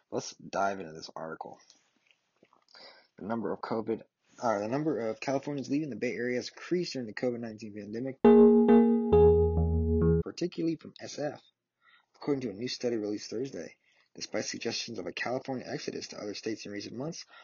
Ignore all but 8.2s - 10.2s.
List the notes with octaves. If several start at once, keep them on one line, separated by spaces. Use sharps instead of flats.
A#3 G#4
A#3 G#4
E2 G#4
E2
E3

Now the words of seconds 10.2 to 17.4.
particularly from SF, according to a new study released Thursday. Despite suggestions of a California exodus to other states in recent months,